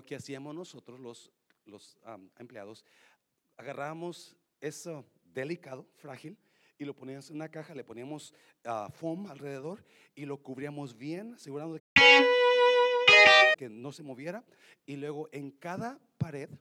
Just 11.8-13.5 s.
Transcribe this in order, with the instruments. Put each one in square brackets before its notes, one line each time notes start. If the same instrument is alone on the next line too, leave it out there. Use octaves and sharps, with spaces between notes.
[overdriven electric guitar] C#4 [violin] B4
[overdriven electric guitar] G#4 [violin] D#5
[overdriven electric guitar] G4